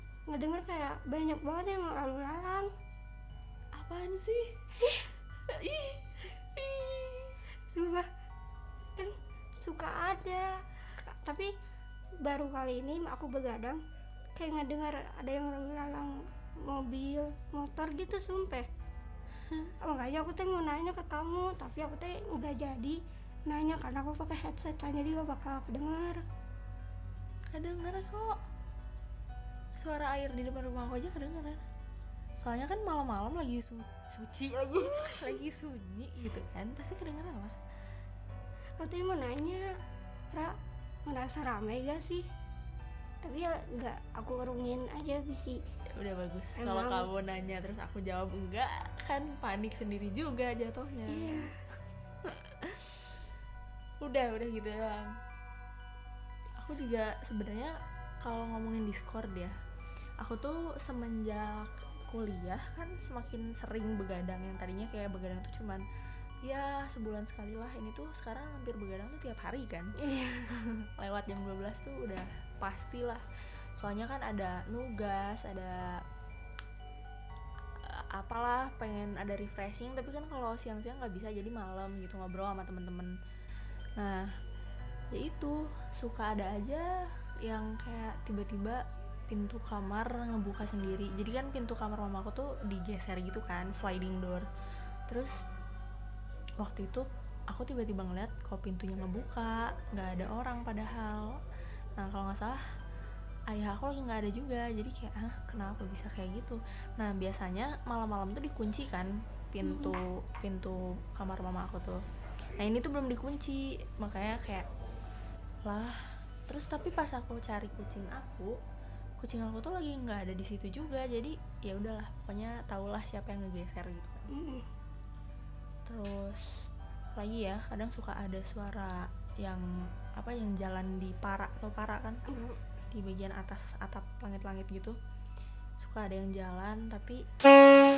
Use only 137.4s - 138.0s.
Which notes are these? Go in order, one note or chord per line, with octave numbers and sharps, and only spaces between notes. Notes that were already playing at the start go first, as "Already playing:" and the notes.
C#4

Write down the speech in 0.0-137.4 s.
ngedenger kayak banyak banget yang lalu lalang apaan sih? Ih, ih. sumpah kan suka ada. Tapi baru kali ini aku begadang kayak ngedengar ada yang lalu lalang mobil motor gitu sumpah. Makanya aku tuh mau nanya ke kamu tapi aku tuh nggak jadi. Nanya karena aku pakai headset tanya dia bakal kedengar kedengeran kok. Suara air di depan rumah aku aja kedengeran soalnya kan malam-malam lagi su- suci lagi lagi sunyi gitu kan pasti kedengeran lah. Aku tuh mau nanya Ra merasa ramai gak sih? Tapi ya nggak aku urungin aja bisi. Ya udah bagus kalau kamu nanya terus aku jawab enggak kan panik sendiri juga jatuhnya. Iya. Udah udah gitu doang aku juga sebenarnya kalau ngomongin discord ya aku tuh semenjak kuliah kan semakin sering begadang. Yang tadinya kayak begadang tuh cuman ya sebulan sekali lah. Ini tuh sekarang hampir begadang tuh tiap hari kan. Iya. Lewat jam 12 tuh udah pastilah soalnya kan ada nugas ada eh, apalah pengen ada refreshing. Tapi kan kalau siang-siang nggak bisa jadi malam gitu ngobrol sama temen-temen. Nah ya itu suka ada aja yang kayak tiba-tiba pintu kamar ngebuka sendiri. Jadi kan pintu kamar mama aku tuh digeser gitu kan sliding door. Terus waktu itu aku tiba-tiba ngeliat kok pintunya ngebuka nggak ada orang padahal. Nah kalau nggak salah ayah aku lagi nggak ada juga. Jadi kayak ah kenapa bisa kayak gitu? Nah biasanya malam-malam tuh dikunci kan pintu pintu kamar mama aku tuh. Nah ini tuh belum dikunci. Makanya kayak lah terus tapi pas aku cari kucing aku kucing aku tuh lagi nggak ada di situ juga jadi ya udahlah pokoknya tahulah siapa yang ngegeser gitu kan. Mm-mm. terus lagi ya kadang suka ada suara yang apa yang jalan di para atau para kan di bagian atas atap langit-langit gitu. Suka ada yang jalan tapi